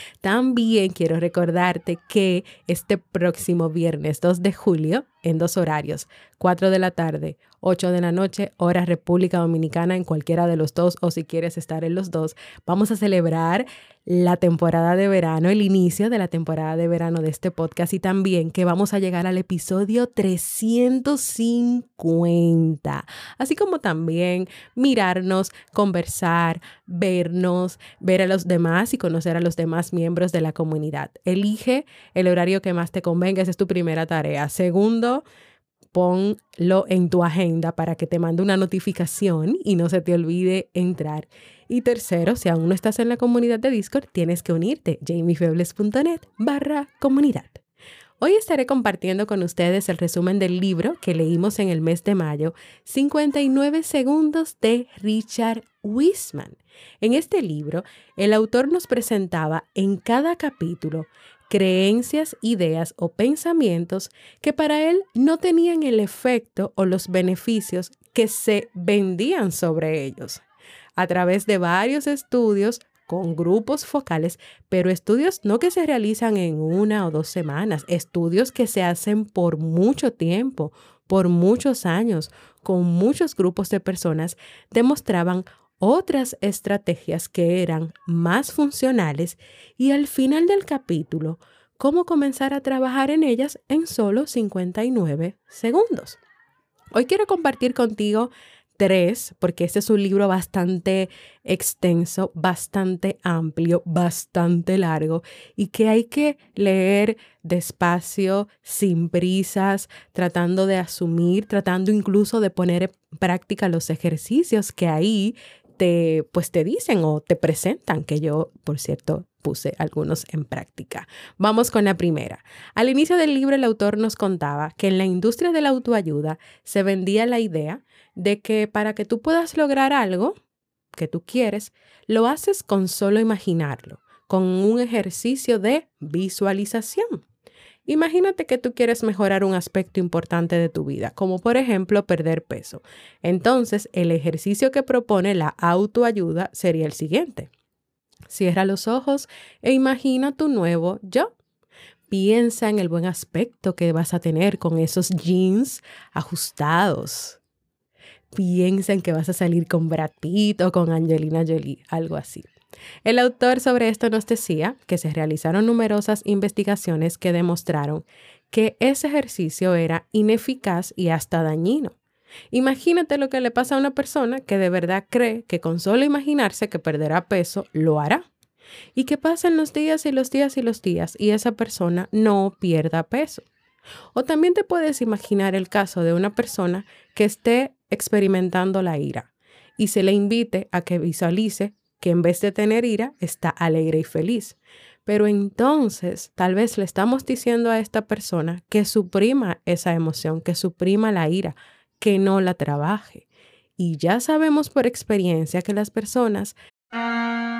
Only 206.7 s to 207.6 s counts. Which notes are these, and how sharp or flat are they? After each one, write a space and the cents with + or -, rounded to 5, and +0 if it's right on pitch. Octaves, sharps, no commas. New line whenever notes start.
A#3 +0 F#5 +0